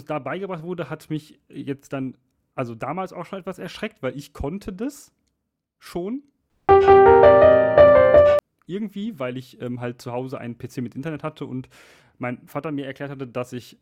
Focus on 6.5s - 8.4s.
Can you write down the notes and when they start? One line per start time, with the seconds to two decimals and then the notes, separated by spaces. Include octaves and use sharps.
6.69 G4
6.88 G4
7.06 A#4
7.23 D5
7.42 D#5
7.78 D5
7.95 C5
8.14 D5